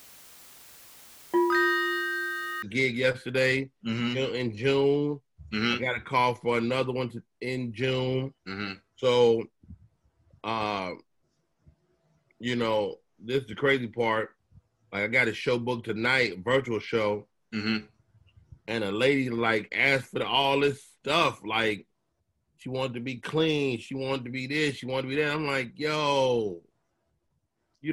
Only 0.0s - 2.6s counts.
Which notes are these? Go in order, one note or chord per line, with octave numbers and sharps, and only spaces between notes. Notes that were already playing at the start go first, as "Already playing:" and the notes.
F4
D#6 G6 A#6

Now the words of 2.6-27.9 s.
gig yesterday hmm in june. I hmm got a call for another one to, in june. Hmm So, uh, you know, this is the crazy part. Like, I got a show booked tonight, virtual show, hmm and a lady like asked for the, all this stuff. Like, she wanted to be clean, she wanted to be this, she wanted to be that. I'm like, yo, you